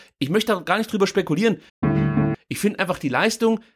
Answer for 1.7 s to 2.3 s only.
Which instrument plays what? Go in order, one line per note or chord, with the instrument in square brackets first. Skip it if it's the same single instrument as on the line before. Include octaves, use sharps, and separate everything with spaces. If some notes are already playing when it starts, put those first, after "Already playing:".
[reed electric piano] D#2 D3 G3 [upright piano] A2
[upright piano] A2